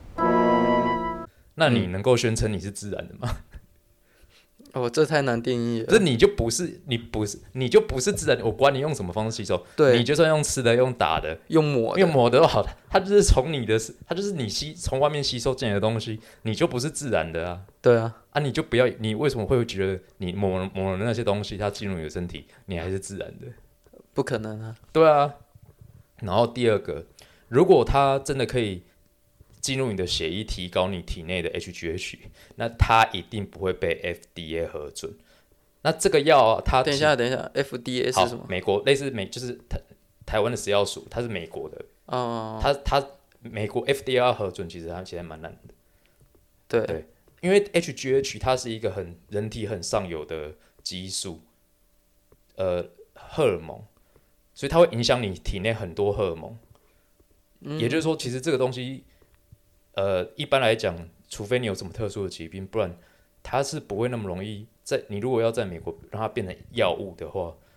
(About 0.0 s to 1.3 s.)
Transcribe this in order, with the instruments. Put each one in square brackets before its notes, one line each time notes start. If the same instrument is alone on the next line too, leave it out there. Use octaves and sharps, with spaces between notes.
[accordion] B2 [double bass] F3 A#3 [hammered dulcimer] E4 [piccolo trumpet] B5